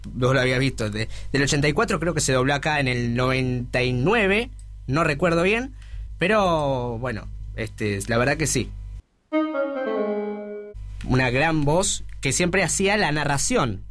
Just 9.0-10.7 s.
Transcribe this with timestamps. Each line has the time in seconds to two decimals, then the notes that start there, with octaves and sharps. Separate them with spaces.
9.33 D#4
9.54 C#4
9.75 C4
9.86 A3
9.96 G#3